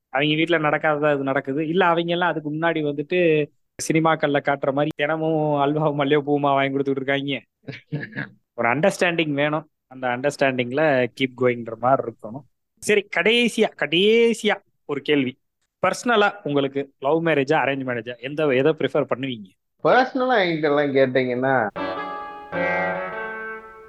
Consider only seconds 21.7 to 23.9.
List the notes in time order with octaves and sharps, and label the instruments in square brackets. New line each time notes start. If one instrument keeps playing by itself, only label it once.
[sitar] F#2 D4 E4
G#4
F#2 F3
F#3
A3